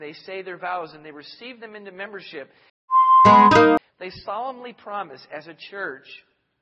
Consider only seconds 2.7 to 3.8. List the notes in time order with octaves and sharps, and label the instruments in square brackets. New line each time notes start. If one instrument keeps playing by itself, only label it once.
[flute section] C6
[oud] G#3 B3
A#3 D#4